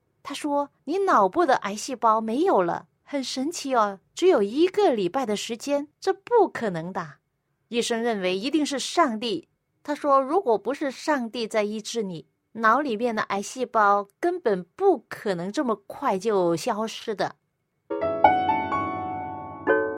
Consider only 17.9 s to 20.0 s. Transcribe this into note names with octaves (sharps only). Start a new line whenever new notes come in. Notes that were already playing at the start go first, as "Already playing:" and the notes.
Already playing: E4 G#4 B4 C#5
E5
F#5
A5
C#6
D#4 F#4 A4 C#5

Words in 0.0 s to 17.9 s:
他说：“你脑部的癌细胞没有了，很神奇哦！只有一个礼拜的时间，这不可能的。”医生认为一定是上帝。他说：“如果不是上帝在医治你，脑里面的癌细胞根本不可能这么快就消失的。”